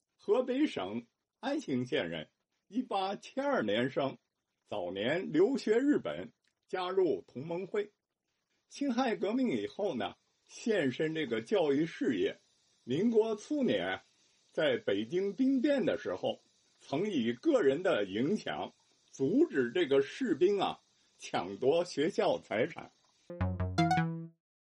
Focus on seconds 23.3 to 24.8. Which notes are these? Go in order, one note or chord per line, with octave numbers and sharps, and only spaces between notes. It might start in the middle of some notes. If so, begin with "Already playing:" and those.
Already playing: F3
F#2
F#2
E3 F5
F#5
E3